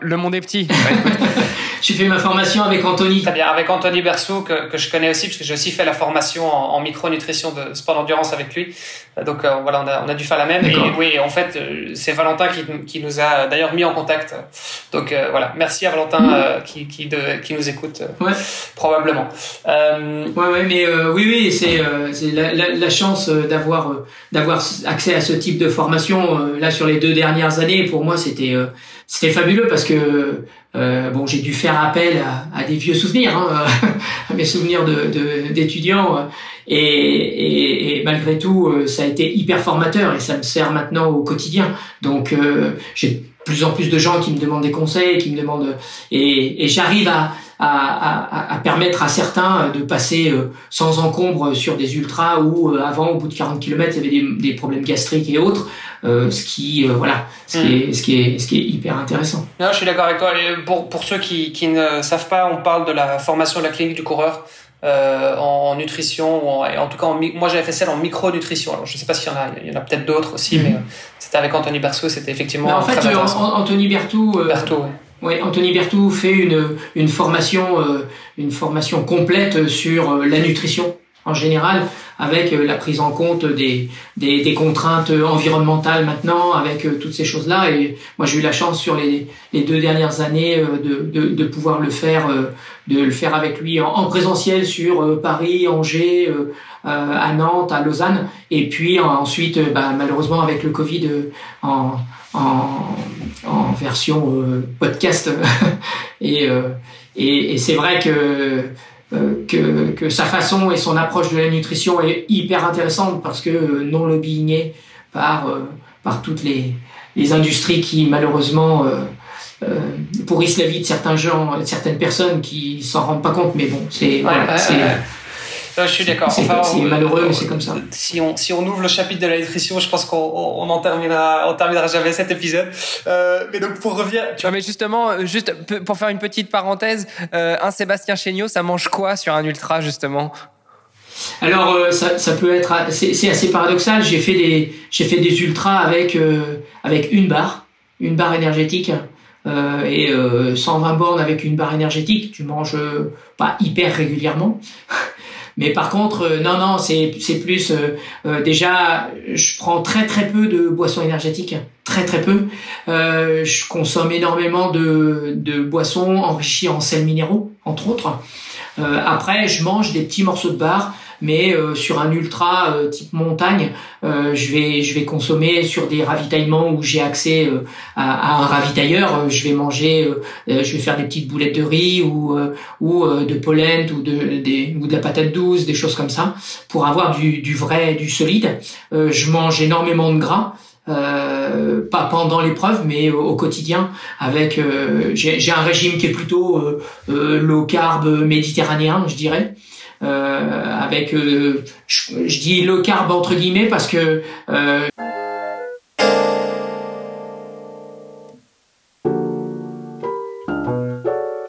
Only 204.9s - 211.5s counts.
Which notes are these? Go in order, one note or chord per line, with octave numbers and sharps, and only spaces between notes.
G#2 A#3 F5 A5
G#4
D#5
B4
D3 G#3 A#3 C4 D4
D3 F3 A#3 F#4 G4 A4
G4 A#4 B5
C#2 D4 F6
B2 B4
F#4 G#4 A4 C#5 D5 F#5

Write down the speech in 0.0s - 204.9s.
le monde est petit. J'ai fait ma formation avec Anthony. Très bien, avec Anthony Bersou, que, que je connais aussi, parce que j'ai aussi fait la formation en, en micronutrition de sport d'endurance avec lui. Donc euh, voilà, on a, on a dû faire la même. Et oui, en fait, c'est Valentin qui, qui nous a d'ailleurs mis en contact. Donc voilà, merci à Valentin mmh. qui, qui, de, qui nous écoute euh, ouais. probablement. Euh... Ouais, ouais, mais euh, oui, oui, c'est euh, la, la, la, chance d'avoir d'avoir accès à ce type de formation là sur les deux dernières années. Pour moi, c'était c'était fabuleux parce que bon, j'ai dû faire appel à, des vieux souvenirs, hein, à mes souvenirs de d'étudiants, et, et, malgré tout, ça a été hyper formateur et ça me sert maintenant au quotidien. Donc, j'ai plus en plus de gens qui me demandent des conseils, qui me demandent et j'arrive à, à, à, permettre à certains de passer euh, sans encombre sur des ultras où euh, avant au bout de 40 km il y avait des, des problèmes gastriques et autres, euh, ce qui voilà, ce qui, est, ce qui est ce qui est hyper intéressant. Non, je suis d'accord avec toi. Pour pour ceux qui qui ne savent pas, on parle de la formation de la clinique du coureur. Euh, en, nutrition, ou en, en tout cas, en, moi j'avais fait celle en micronutrition. Alors je sais pas s'il y en a, il y en a peut-être d'autres aussi, mhm. mais euh, c'était avec Anthony Berthaud, c'était effectivement. en fait, Anthony Berthaud, euh, ouais. Anthony Berthaud fait une, une formation, une formation complète sur la nutrition en général, avec euh, la prise en compte des, des, des contraintes environnementales maintenant, avec euh, toutes ces choses-là. Et moi, j'ai eu la chance sur les, les deux dernières années euh, de, de, de, pouvoir le faire, de le faire avec lui en, présentiel sur Paris, Angers, à Nantes, à Lausanne, et puis ensuite, bah, malheureusement avec le Covid, en, en, en version podcast. et, et, et c'est vrai que euh, que, que, sa façon et son approche de la nutrition est hyper intéressante parce que euh, non lobbyingée par, euh, par toutes les, les industries qui malheureusement pourrissent la vie de certains gens, de certaines personnes qui s'en rendent pas compte. Mais bon, c'est je suis d'accord. C'est malheureux, mais c'est comme ça. Si on, si on ouvre le chapitre de la nutrition, je pense qu'on on en terminera, on terminera jamais cet épisode. Euh, mais donc pour revenir. Tu vois, mais justement, euh, juste pour faire une petite parenthèse, euh, un Sébastien Chéniaud, ça mange quoi sur un ultra justement? Alors euh, ça, ça, peut être c'est assez paradoxal. J'ai fait des j'ai fait des ultras avec euh, avec une barre, une barre énergétique euh, et 120 bornes avec une barre énergétique. Tu manges pas hyper régulièrement. Mais par contre, euh, non, non, c'est plus euh, euh, déjà, je prends très très peu de boissons énergétiques, très très peu. je consomme énormément de de boissons enrichies en sels minéraux, entre autres. après, je mange des petits morceaux de bar mais euh, sur un ultra euh, type montagne, euh, je vais je vais consommer sur des ravitaillements où j'ai accès à, à, un ravitailleur. je vais manger, je vais faire des petites boulettes de riz ou ou de pollen ou de des ou de la patate douce, des choses comme ça, pour avoir du, du vrai, du solide. je mange énormément de gras. Euh, pas pendant l'épreuve, mais au, quotidien. Avec, euh, j'ai un régime qui est plutôt euh, low carb méditerranéen, je dirais. Euh, avec, euh, je, dis low carb entre guillemets parce que euh,